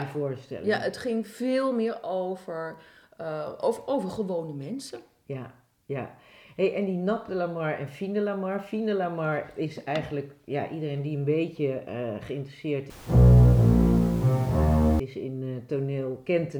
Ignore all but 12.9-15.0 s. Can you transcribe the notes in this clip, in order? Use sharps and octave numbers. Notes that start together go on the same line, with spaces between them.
B1
A#1
C3
D#2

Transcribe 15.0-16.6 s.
is in eh, toneel, kent de